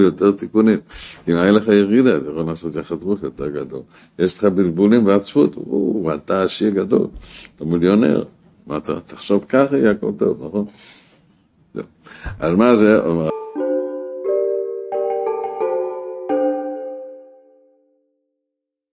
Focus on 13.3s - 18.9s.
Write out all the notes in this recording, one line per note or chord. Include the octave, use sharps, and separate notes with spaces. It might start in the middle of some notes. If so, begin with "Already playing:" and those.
Already playing: A4 A5
D4 F#4 C5
G4 A#4 D5
G4 A#4 D5 G5
G5
A4 A5
G5
F#4 A4 C5 A5
D4 A4 C5 G5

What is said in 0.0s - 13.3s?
יותר תיקונים. אם היה לך ירידה, אתה יכול לעשות יחד רוח יותר גדול. יש לך בלבולים ועצפות, ואתה עשיר גדול, אתה מיליונר. מה אתה תחשוב ככה, יהיה הכל טוב, נכון? אז מה זה?